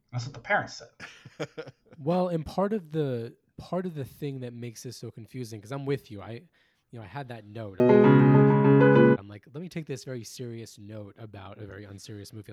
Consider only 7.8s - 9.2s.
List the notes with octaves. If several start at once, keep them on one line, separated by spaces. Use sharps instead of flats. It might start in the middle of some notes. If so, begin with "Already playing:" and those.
Already playing: B2 D#5
G#3
C#3
C#3
G#3
C#3
C#3
G#3 B4
A#2 B4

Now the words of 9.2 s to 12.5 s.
I'm like, let me take this very serious note about a very unserious movie.